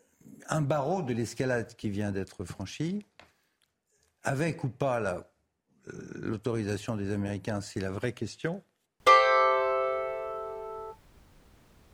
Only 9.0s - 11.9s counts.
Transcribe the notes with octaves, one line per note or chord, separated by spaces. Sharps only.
G4 A4 C5 E5